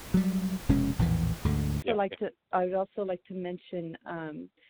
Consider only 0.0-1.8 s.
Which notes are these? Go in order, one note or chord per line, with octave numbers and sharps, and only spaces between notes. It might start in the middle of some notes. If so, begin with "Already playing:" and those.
F#3 G3
F1 B2 G#3 C#4
A#1 E2 A2 E3
D2 G#2 D3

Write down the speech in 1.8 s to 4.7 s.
yeah. like to. I would also like to mention um,